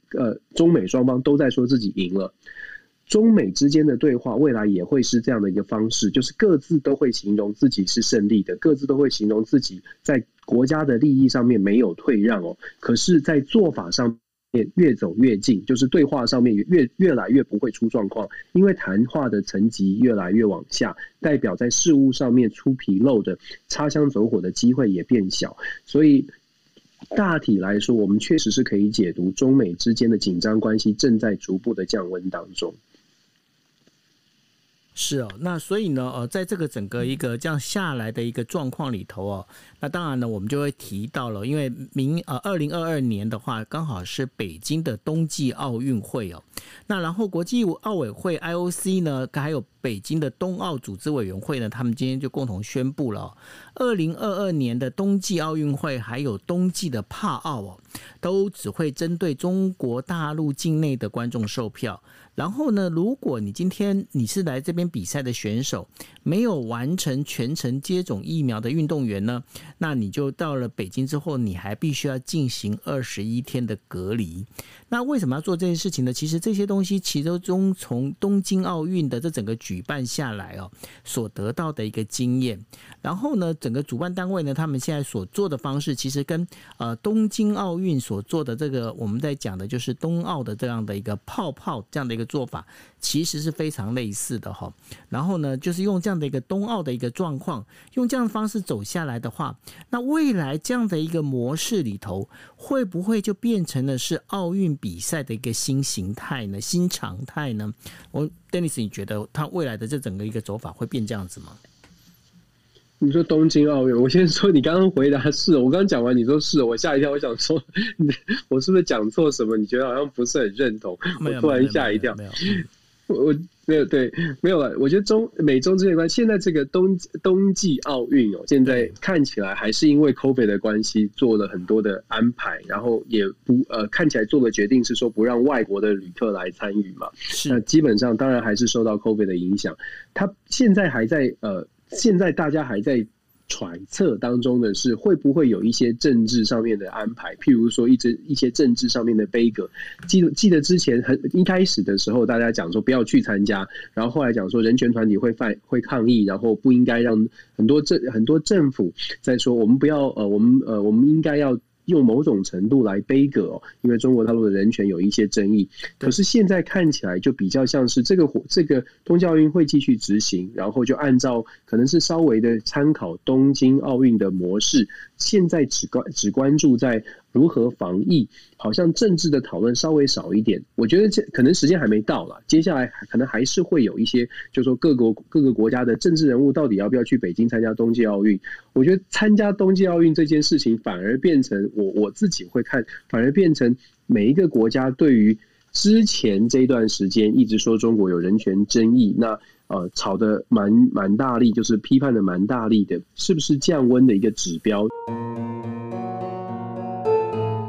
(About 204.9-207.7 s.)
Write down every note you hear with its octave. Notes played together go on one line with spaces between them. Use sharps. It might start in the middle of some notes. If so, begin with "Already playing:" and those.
Already playing: A#4
A#2
A#2
A#2
F#3
F#3
A#2
F#3
F3 A4
A2 G#4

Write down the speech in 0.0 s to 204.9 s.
呃中美双方都在说自己赢了。中美之间的对话未来也会是这样的一个方式，就是各自都会形容自己是胜利的，各自都会形容自己在国家的利益上面没有退让哦。可是，在做法上越走越近，就是对话上面越越来越不会出状况，因为谈话的层级越来越往下，代表在事物上面出纰漏的擦枪走火的机会也变小，所以大体来说，我们确实是可以解读中美之间的紧张关系正在逐步的降温当中。是哦，那所以呢，呃，在这个整个一个这样下来的一个状况里头哦，那当然呢，我们就会提到了，因为明呃二零二二年的话，刚好是北京的冬季奥运会哦，那然后国际奥委会 IOC 呢，还有北京的冬奥组织委员会呢，他们今天就共同宣布了，二零二二年的冬季奥运会还有冬季的帕奥哦，都只会针对中国大陆境内的观众售票。然后呢，如果你今天你是来这边比赛的选手，没有完成全程接种疫苗的运动员呢，那你就到了北京之后，你还必须要进行二十一天的隔离。那为什么要做这件事情呢？其实这些东西其中从东京奥运的这整个举办下来哦，所得到的一个经验。然后呢，整个主办单位呢，他们现在所做的方式，其实跟呃东京奥运所做的这个我们在讲的就是冬奥的这样的一个泡泡这样的一个。做法其实是非常类似的哈，然后呢，就是用这样的一个冬奥的一个状况，用这样的方式走下来的话，那未来这样的一个模式里头，会不会就变成了是奥运比赛的一个新形态呢？新常态呢？我 Dennis，你觉得他未来的这整个一个走法会变这样子吗？你说东京奥运，我先说，你刚刚回答是，我刚刚讲完，你说是，我吓一跳，我想说，我是不是讲错什么？你觉得好像不是很认同，我突然吓一跳。没有，我没有对，没有了。我觉得中美中之间关系，现在这个冬冬季奥运哦，现在看起来还是因为 COVID 的关系做了很多的安排，然后也不呃看起来做的决定是说不让外国的旅客来参与嘛。是，那基本上当然还是受到 COVID 的影响，他现在还在呃。现在大家还在揣测当中的是，会不会有一些政治上面的安排？譬如说，一直一些政治上面的悲歌。记得记得之前很一开始的时候，大家讲说不要去参加，然后后来讲说人权团体会犯会抗议，然后不应该让很多政很多政府在说我们不要呃，我们呃，我们应该要。用某种程度来背葛哦，因为中国大陆的人权有一些争议。可是现在看起来就比较像是这个这个冬季奥运会继续执行，然后就按照可能是稍微的参考东京奥运的模式，现在只关只关注在。如何防疫？好像政治的讨论稍微少一点。我觉得这可能时间还没到了，接下来可能还是会有一些，就是说各国各个国家的政治人物到底要不要去北京参加冬季奥运？我觉得参加冬季奥运这件事情，反而变成我我自己会看，反而变成每一个国家对于之前这一段时间一直说中国有人权争议，那呃吵得蛮蛮大力，就是批判的蛮大力的，是不是降温的一个指标？